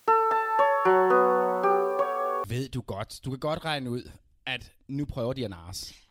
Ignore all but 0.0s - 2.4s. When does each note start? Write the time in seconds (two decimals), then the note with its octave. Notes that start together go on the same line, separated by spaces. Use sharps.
0.07 A4
0.31 A5
0.59 C#5
0.85 F#3
1.10 B3
1.63 G4
1.99 C#5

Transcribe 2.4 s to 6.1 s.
ved du godt, du kan godt regne ud, at nu prøver de at narres.